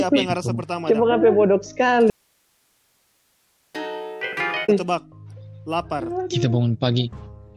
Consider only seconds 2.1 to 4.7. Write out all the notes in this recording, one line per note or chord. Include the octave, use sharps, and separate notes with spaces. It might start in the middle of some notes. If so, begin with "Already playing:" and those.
F#3 D#4 A4
G4 B4 C5
E3 F3 F4 G4 G#4
D#5 F#5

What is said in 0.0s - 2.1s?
apa yang ngerasa pertama? Coba Dang? ngapain bodoh sekali.